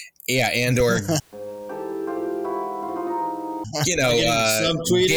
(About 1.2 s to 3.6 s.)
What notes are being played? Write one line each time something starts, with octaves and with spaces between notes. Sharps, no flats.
G#2
E3 G4 A4
G#2 F4 G4
E3 E4 F#4
G#2 F4
F#4
D#4 F4
D#4 F4
E3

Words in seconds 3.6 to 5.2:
you know Getting uh,